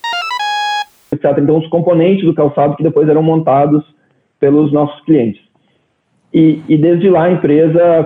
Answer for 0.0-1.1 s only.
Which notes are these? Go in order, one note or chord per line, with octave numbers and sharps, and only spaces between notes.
A#5
F5
E6
B5
G#5